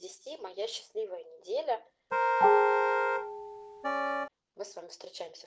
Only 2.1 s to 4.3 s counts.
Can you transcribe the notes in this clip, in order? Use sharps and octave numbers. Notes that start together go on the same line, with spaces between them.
A#4 C5 A#5
G#4 G5 A5
C#4 D5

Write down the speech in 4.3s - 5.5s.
мы с вами встречаемся